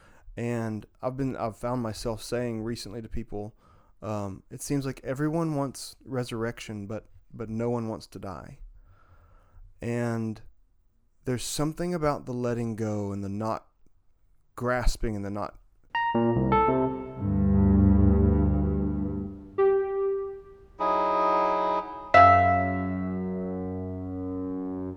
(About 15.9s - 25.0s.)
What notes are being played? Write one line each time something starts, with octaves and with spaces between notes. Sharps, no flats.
A#5
A#2
C2
A4
C3
D2 G2
G4
F#3 D#4 E4 G#4
F#2 C#3 E5 F5 B6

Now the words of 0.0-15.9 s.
And I've been, I've found myself saying recently to people, um, it seems like everyone wants resurrection, but, but no one wants to die. And there's something about the letting go and the not grasping and the not